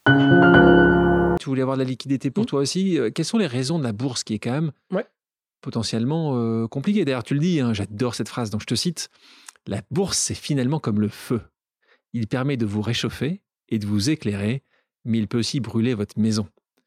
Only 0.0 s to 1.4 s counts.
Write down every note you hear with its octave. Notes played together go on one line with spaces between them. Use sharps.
C#3 F#6
F3
F6
C#2 F#6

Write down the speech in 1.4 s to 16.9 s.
Tu voulais avoir de la liquidité pour mmh. toi aussi? Quelles sont les raisons de la bourse qui est quand même potentiellement compliquée? D'ailleurs, tu le dis, hein, j'adore cette phrase, donc je te cite. La bourse, c'est finalement comme le feu. Il permet de vous réchauffer et de vous éclairer, mais il peut aussi brûler votre maison.